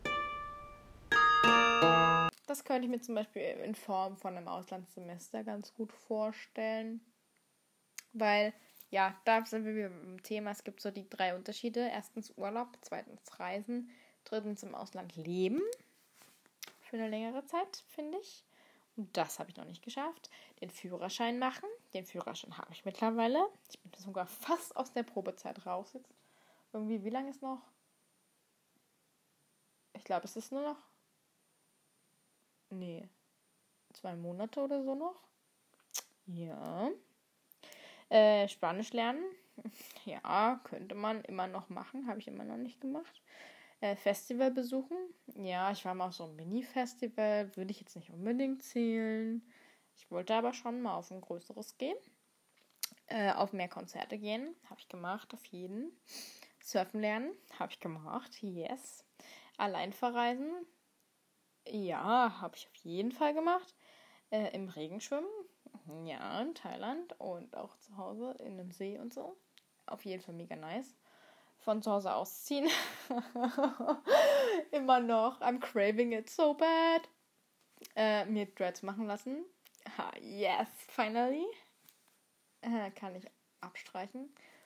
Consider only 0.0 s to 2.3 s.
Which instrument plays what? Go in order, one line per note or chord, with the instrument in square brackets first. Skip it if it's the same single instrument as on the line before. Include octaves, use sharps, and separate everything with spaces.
[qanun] D5
[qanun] A#4 C6 [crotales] D#6 G#6
[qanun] A#3 D5 [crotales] G#6 E7 F7
[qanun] E3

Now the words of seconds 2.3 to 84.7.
das könnte ich mir zum Beispiel in Form von einem Auslandssemester ganz gut vorstellen. Weil ja, da sind wir wieder beim Thema. Es gibt so die drei Unterschiede. Erstens Urlaub, zweitens Reisen, drittens im Ausland leben. Für eine längere Zeit, finde ich. Und das habe ich noch nicht geschafft. Den Führerschein machen. Den Führerschein habe ich mittlerweile. Ich bin sogar fast aus der Probezeit raus jetzt. Irgendwie, wie lange ist noch? Ich glaube, es ist nur noch. Nee. Zwei Monate oder so noch. Ja. Äh, Spanisch lernen. Ja, könnte man immer noch machen. Habe ich immer noch nicht gemacht. Äh, Festival besuchen. Ja, ich war mal auf so einem Mini-Festival. Würde ich jetzt nicht unbedingt zählen. Ich wollte aber schon mal auf ein größeres gehen. Äh, auf mehr Konzerte gehen. Habe ich gemacht, auf jeden. Surfen lernen. Habe ich gemacht. Yes. Allein verreisen. Ja, habe ich auf jeden Fall gemacht. Äh, Im Regen schwimmen. Ja, in Thailand und auch zu Hause in einem See und so. Auf jeden Fall mega nice. Von zu Hause ausziehen. Immer noch. I'm craving it so bad. Äh, mir Dreads machen lassen. Ha, yes, finally. Äh, kann ich abstreichen.